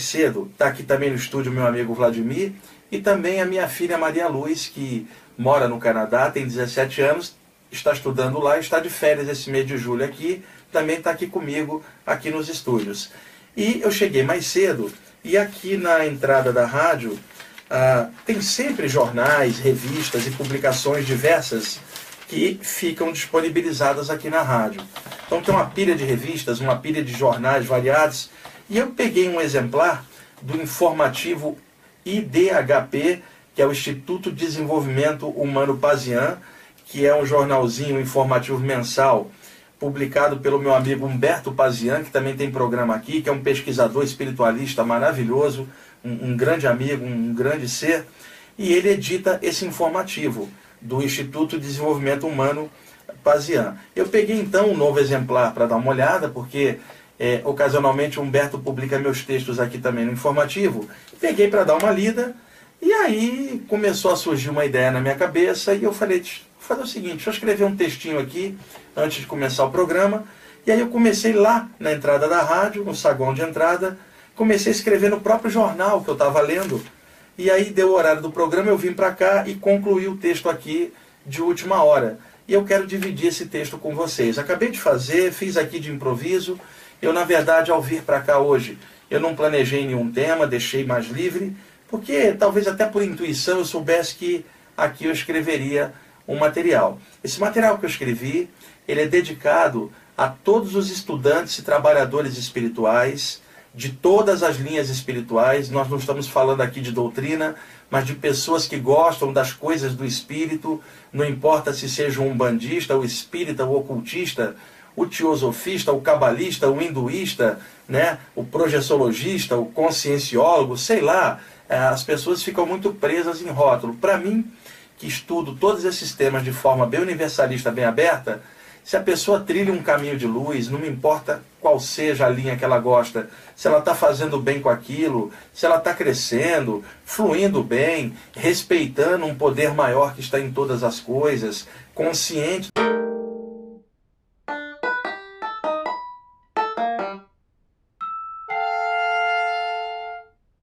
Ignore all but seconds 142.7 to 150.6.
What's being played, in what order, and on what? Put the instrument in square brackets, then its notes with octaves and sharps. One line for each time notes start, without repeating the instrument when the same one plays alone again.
[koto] G3 A3 D#4 G4 A#4
[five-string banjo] D4
B4
G4
A4
D#4
B5
A4
A#3
G3
[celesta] E6
[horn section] A4 F5 [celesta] G5 C7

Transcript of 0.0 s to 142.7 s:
cedo, está aqui também no estúdio meu amigo Vladimir e também a minha filha Maria Luz, que mora no Canadá, tem 17 anos, está estudando lá, está de férias esse mês de julho aqui, também está aqui comigo, aqui nos estúdios. E eu cheguei mais cedo, e aqui na entrada da rádio ah, tem sempre jornais, revistas e publicações diversas que ficam disponibilizadas aqui na rádio. Então tem uma pilha de revistas, uma pilha de jornais variados, e eu peguei um exemplar do informativo IDHP que é o Instituto de Desenvolvimento Humano Pazian, que é um jornalzinho informativo mensal publicado pelo meu amigo Humberto Pazian, que também tem programa aqui, que é um pesquisador espiritualista maravilhoso, um, um grande amigo, um grande ser, e ele edita esse informativo do Instituto de Desenvolvimento Humano Pazian. Eu peguei então um novo exemplar para dar uma olhada, porque é, ocasionalmente Humberto publica meus textos aqui também no informativo. Peguei para dar uma lida e aí começou a surgir uma ideia na minha cabeça e eu falei, vou fazer o seguinte, deixa eu escrever um textinho aqui antes de começar o programa. E aí eu comecei lá na entrada da rádio, no saguão de entrada, comecei a escrever no próprio jornal que eu estava lendo. E aí deu o horário do programa, eu vim para cá e concluí o texto aqui de última hora. E eu quero dividir esse texto com vocês. Acabei de fazer, fiz aqui de improviso. Eu, na verdade, ao vir para cá hoje, eu não planejei nenhum tema, deixei mais livre porque talvez até por intuição eu soubesse que aqui eu escreveria um material. Esse material que eu escrevi, ele é dedicado a todos os estudantes e trabalhadores espirituais de todas as linhas espirituais. Nós não estamos falando aqui de doutrina, mas de pessoas que gostam das coisas do espírito, não importa se seja um bandista, o espírita, o ocultista, o teosofista, o cabalista, o hinduísta, né, o projetologista, o conscienciólogo, sei lá, é, as pessoas ficam muito presas em rótulo. Para mim, que estudo todos esses temas de forma bem universalista, bem aberta, se a pessoa trilha um caminho de luz, não me importa qual seja a linha que ela gosta, se ela está fazendo bem com aquilo, se ela está crescendo, fluindo bem, respeitando um poder maior que está em todas as coisas, consciente